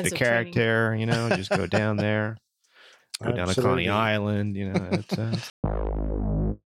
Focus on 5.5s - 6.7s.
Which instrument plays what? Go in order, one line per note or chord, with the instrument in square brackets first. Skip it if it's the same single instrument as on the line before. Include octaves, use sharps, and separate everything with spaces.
[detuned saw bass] G#1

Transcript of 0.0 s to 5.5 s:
the intensive character. You know, just go down there, go down to. Coney Island. You know, it's, uh, it's